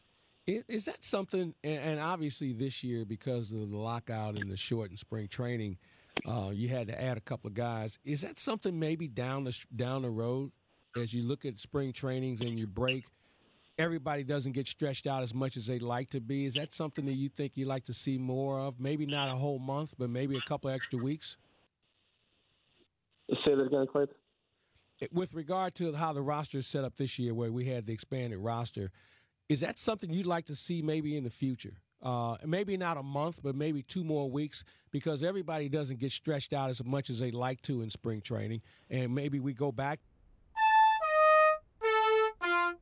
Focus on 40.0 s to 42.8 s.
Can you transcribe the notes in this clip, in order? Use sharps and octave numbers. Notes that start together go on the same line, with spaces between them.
A5
D#5
A4
F4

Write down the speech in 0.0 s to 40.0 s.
Is, is that something? And obviously, this year because of the lockout and the shortened spring training, uh, you had to add a couple of guys. Is that something maybe down the down the road as you look at spring trainings and you break? Everybody doesn't get stretched out as much as they'd like to be. Is that something that you think you'd like to see more of? Maybe not a whole month, but maybe a couple extra weeks. Say that again, Clay with regard to how the roster is set up this year, where we had the expanded roster, is that something you'd like to see maybe in the future? Uh, maybe not a month, but maybe two more weeks, because everybody doesn't get stretched out as much as they like to in spring training, and maybe we go back